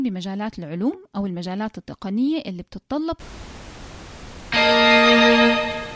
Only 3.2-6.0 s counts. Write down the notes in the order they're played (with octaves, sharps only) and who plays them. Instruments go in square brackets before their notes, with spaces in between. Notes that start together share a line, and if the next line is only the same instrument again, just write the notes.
[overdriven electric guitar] A#3 [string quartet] D#5 A5 D#6